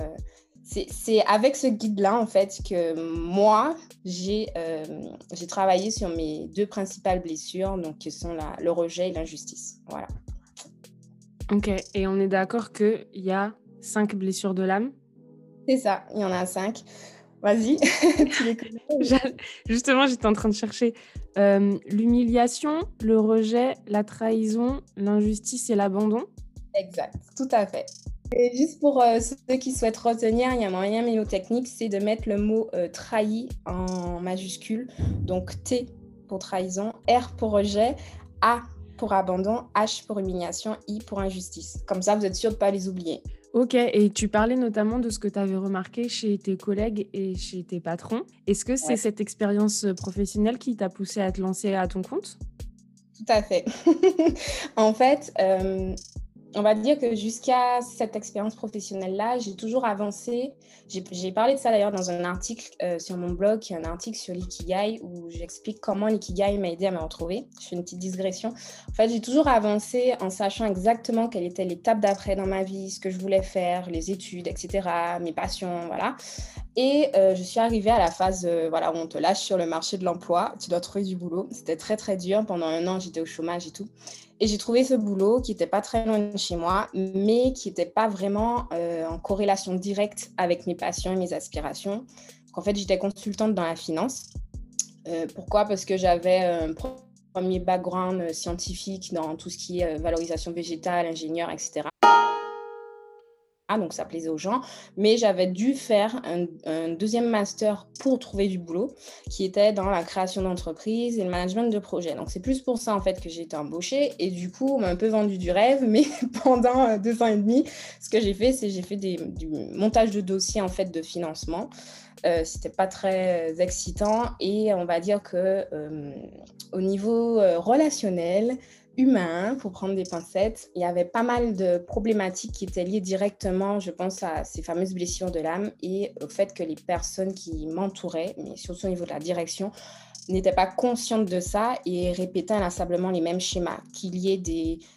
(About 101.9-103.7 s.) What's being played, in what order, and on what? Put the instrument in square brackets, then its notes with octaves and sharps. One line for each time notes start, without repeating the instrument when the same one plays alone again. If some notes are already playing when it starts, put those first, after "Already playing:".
[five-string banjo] G#4 A#4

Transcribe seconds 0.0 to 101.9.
Euh, c'est avec ce guide-là, en fait, que moi, j'ai travaillé sur mes deux principales blessures, donc qui sont la, le rejet et l'injustice. Voilà. Ok, et on est d'accord qu'il y a cinq blessures de l'âme? C'est ça, il y en a cinq. Vas-y, Justement, j'étais en train de chercher euh, l'humiliation, le rejet, la trahison, l'injustice et l'abandon. Exact, tout à fait. Et juste pour euh, ceux qui souhaitent retenir, il y a un moyen mélotechnique, c'est de mettre le mot euh, trahi en majuscule. Donc T pour trahison, R pour rejet, A pour abandon, H pour humiliation, I pour injustice. Comme ça, vous êtes sûr de ne pas les oublier. Ok, et tu parlais notamment de ce que tu avais remarqué chez tes collègues et chez tes patrons. Est-ce que c'est cette expérience professionnelle qui t'a poussé à te lancer à ton compte? Tout à fait. en fait, euh, on va dire que jusqu'à cette expérience professionnelle-là, j'ai toujours avancé. J'ai parlé de ça d'ailleurs dans un article euh, sur mon blog, un article sur l'ikigai, où j'explique comment l'ikigai m'a aidé à me retrouver. Je fais une petite digression. En fait, j'ai toujours avancé en sachant exactement quelle était l'étape d'après dans ma vie, ce que je voulais faire, les études, etc., mes passions, voilà. Et euh, je suis arrivée à la phase euh, voilà, où on te lâche sur le marché de l'emploi, tu dois trouver du boulot. C'était très, très dur. Pendant un an, j'étais au chômage et tout. Et j'ai trouvé ce boulot qui n'était pas très loin de chez moi, mais qui n'était pas vraiment euh, en corrélation directe avec mes passions et mes aspirations. En fait, j'étais consultante dans la finance. Pourquoi? Parce que j'avais un premier background euh, scientifique dans tout ce qui est euh, valorisation végétale, ingénieur, etc.